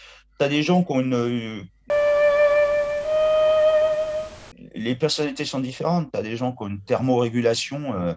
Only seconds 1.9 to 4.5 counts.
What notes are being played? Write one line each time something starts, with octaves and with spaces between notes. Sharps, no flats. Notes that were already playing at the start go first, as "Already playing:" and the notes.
Already playing: D5
D#5